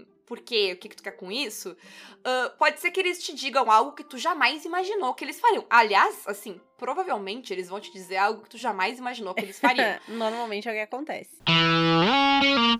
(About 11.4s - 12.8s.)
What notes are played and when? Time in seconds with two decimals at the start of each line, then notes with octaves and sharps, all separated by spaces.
11.49 E3
12.11 C#4
12.42 C#4
12.57 A#3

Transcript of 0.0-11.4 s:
por quê, o que que tu quer com isso, uh, pode ser que eles te digam algo que tu jamais imaginou que eles fariam. Aliás, assim, provavelmente eles vão te dizer algo que tu jamais imaginou que eles fariam. Normalmente é o que acontece.